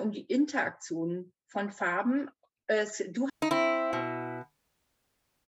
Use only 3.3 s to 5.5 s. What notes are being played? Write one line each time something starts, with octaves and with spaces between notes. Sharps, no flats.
D#4
C4 E4
B2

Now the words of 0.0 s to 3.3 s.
um die Interaktion von Farben. Du